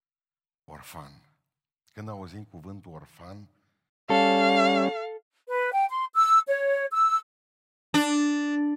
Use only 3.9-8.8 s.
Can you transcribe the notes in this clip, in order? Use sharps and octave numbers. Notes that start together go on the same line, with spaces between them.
G3 C#4 A4 F5
B4
G5
C6
E6
C#5
E6
D4